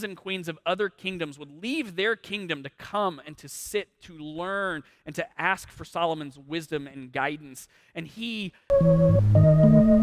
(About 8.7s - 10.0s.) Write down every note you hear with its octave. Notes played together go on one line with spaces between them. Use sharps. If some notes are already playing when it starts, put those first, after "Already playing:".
Already playing: C#5
E3
G#2
D#3 D#5
A3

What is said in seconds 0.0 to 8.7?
and queens of other kingdoms would leave their kingdom to come and to sit, to learn, and to ask for Solomon's wisdom and guidance. And he,